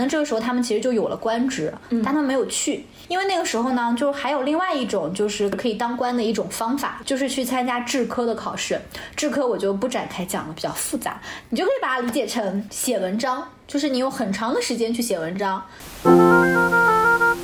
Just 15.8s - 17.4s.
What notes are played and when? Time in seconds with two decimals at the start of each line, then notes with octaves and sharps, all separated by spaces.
16.05 F3 C4 F4 A4
16.18 A4
16.30 A#4
16.42 C5
16.54 A#4
16.71 A#4
16.87 A4
17.04 A#4
17.20 A#4